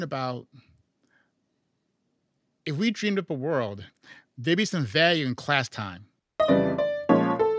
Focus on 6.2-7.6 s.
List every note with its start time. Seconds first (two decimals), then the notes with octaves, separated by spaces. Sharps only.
6.40 D#5
6.48 F2 C#3 E3 G3 D5
6.78 D5
7.09 A#2 F3 G#3 C#4 C#5
7.39 A4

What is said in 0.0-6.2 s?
about if we dreamed up a world, there'd be some value in class time.